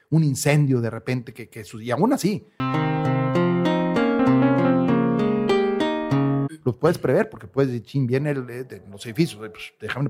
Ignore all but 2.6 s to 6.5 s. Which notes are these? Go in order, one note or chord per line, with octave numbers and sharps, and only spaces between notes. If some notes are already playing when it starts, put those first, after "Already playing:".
Already playing: C3 C4
D#3
C3
F3
D#4
A#3 C#4
C4
C3
C#4
F3
C4
C#3 A#3
G#3
G4
D#4
C#3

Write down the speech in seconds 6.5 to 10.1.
lo puedes prever porque puedes decir, ching, viene el, de los edificios, pues déjame le